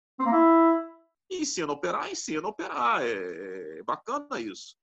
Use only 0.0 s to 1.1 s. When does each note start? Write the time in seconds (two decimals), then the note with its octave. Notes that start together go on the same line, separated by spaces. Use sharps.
0.19 C4
0.26 A#3
0.32 E4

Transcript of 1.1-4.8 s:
E ensina a operar, ensina a operar. É, é bacana isso.